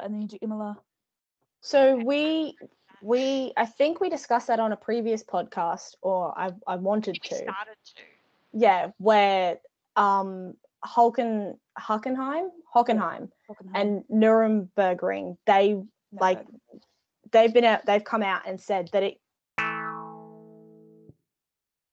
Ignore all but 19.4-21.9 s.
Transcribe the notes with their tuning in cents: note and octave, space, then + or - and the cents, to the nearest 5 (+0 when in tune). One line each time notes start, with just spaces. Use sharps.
E3 -30 A3 -15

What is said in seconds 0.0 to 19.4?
and then you do Imola. So we we I think we discussed that on a previous podcast, or I I I wanted think we to. Yeah, where um Hulken Hockenheim? Hockenheim. Hockenheim, and Nurburgring they like they've been out they've come out and said that it